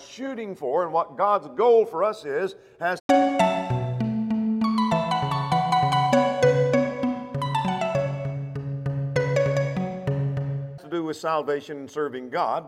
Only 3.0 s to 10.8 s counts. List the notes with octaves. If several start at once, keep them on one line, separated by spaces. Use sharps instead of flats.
C#4 C#5 F#5
F#3 E5 A5
B2
A3
A3
A3 C#6
B5
E3 E5 A5
F#5 B5
C#3
A5 C#6
E3 F#5 B5
F#5 B5
C#3
F#5 B5
B3 C#5 F#5
C#3 B4
B3 C#5
B3
C#3
B5
A5
F#3 F#5
E5
C#3 C#5
C#3
C#3
C#3
C#3 B4
C#5
C#3
C#5
F#3
C#3
C#3